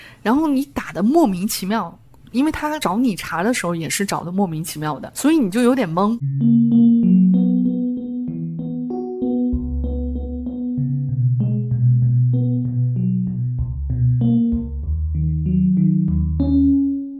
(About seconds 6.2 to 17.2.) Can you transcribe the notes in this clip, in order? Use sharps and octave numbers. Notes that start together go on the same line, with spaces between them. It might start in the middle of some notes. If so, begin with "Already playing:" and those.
Already playing: C#3
A#3
A#3
F#3
B3
B3
B3
E3
B3
F#4
B3
C#2
B3
B3
B3
C#3
B2
G#3
B2
B2
B3
B2
F#3
B2
C#2
B2
A#3
C#2
D#2
D#3
F#3
D#3
D#2
C#4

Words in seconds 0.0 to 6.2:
然后你打的莫名其妙，因为他找你茬的时候也是找的莫名其妙的，所以你就有点懵。